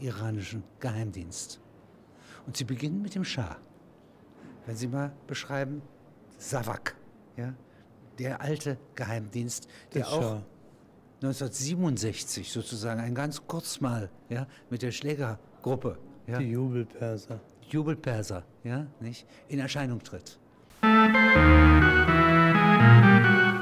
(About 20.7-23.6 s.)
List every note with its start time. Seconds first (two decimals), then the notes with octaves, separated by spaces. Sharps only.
20.83 A3
21.14 C5
21.35 D#2
21.82 F#4
22.08 E3
22.55 G#3
22.80 A#2
23.03 G3
23.24 F#4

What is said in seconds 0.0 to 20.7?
iranischen Geheimdienst. Und Sie beginnen mit dem Schah. Wenn Sie mal beschreiben, Savak, ja, der alte Geheimdienst, der Das auch Schah. 1967 sozusagen ein ganz kurz mal ja, mit der Schlägergruppe, ja, Die Jubelperser. Jubelperser, ja, nicht, in Erscheinung tritt.